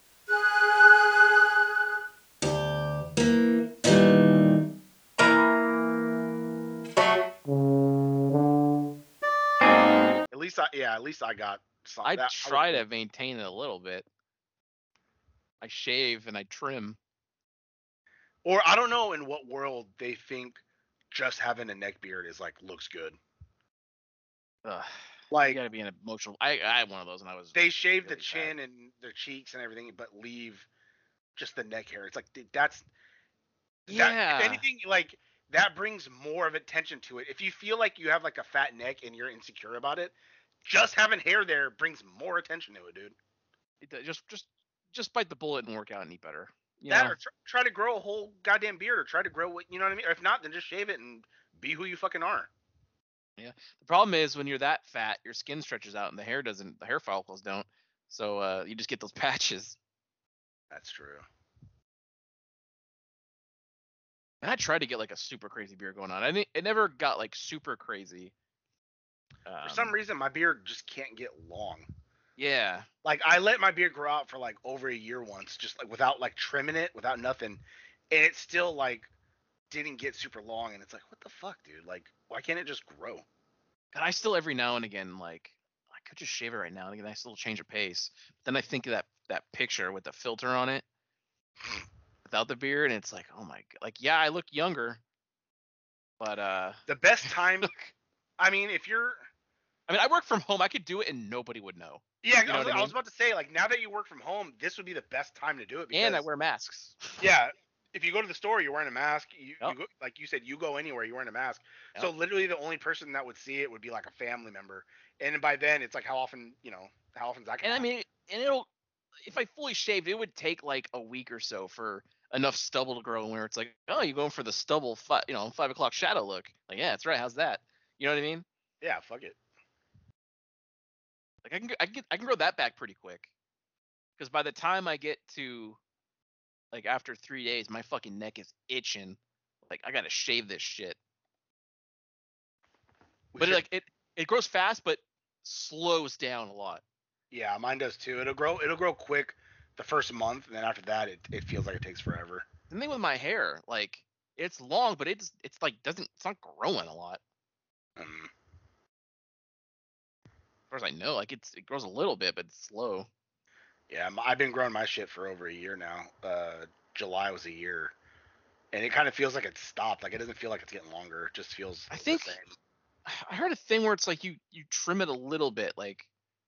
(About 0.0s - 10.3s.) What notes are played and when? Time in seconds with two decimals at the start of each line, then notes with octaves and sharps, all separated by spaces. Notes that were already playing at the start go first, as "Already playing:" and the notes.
0.28 G#4 F#6
2.42 D2 G4
3.17 E3 A#3
3.84 A#2 D#3 E3 F#3 G3 A3
5.18 E3 A#3 A#5
6.97 F#3 A3
7.47 C#3
8.32 D3
9.23 D5
9.61 G#2 B2 A#3 C4 D#4 G#4